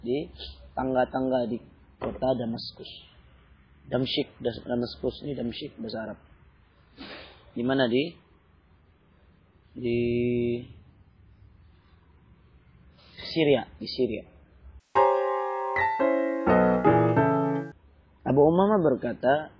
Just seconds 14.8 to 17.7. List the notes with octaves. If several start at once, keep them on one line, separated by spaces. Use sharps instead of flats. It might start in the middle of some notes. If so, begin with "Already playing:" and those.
G4 C5 C#5 G#5 A#5 C6
A5 A#6 B6
C#4 E4 C5
B1 B3 A4 C5 D#5
A#2 E3 G#4
C#3 E3 E4 A4 G6